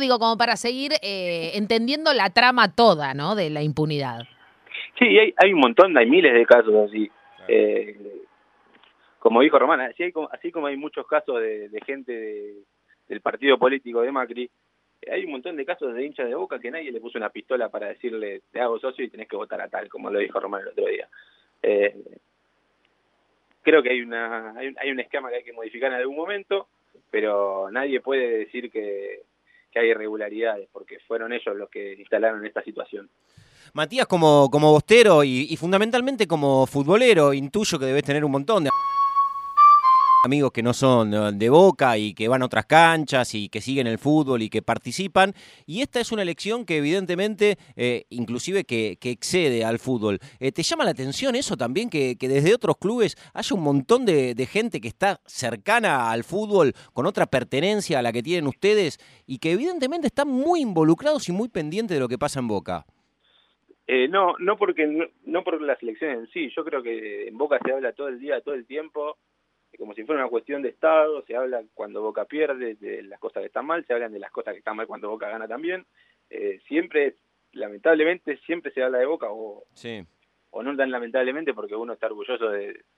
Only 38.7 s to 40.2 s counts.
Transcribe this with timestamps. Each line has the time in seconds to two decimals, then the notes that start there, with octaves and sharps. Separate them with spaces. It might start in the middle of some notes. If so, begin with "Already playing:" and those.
Already playing: C#6
39.57 D6
39.82 C6
40.00 C#6
40.07 C6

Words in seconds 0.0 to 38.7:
Digo, como para seguir entendiendo la trama toda, ¿no? De la impunidad. Sí, hay, hay un montón, hay miles de casos así. Eh, como dijo Romana, así, hay, así como hay muchos casos de, gente del partido político de Macri, hay un montón de casos de hinchas de boca que nadie le puso una pistola para decirle te hago socio y tenés que votar a tal, como lo dijo Román el otro día. Eh, creo que hay, una, hay, hay un esquema que hay que modificar en algún momento, pero nadie puede decir que, que hay irregularidades, porque fueron ellos los que instalaron esta situación. Matías, como, como bostero y, fundamentalmente como futbolero, intuyo que debes tener un montón de